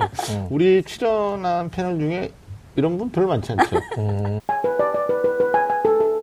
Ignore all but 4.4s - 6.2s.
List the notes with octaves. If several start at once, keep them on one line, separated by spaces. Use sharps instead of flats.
G#5
B4
D5
D5
B4
B4
B4
G#5
G#5
A4
A4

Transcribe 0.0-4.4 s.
음. 우리 출연한 패널 중에 이런 분 별로 많지 않죠. 음.